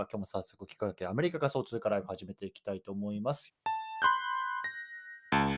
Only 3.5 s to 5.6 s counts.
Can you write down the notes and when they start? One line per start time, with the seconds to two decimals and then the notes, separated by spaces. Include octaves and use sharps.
3.66 A5
4.02 B5 C6 F#6 G6
4.64 A#6
5.32 C#2 A5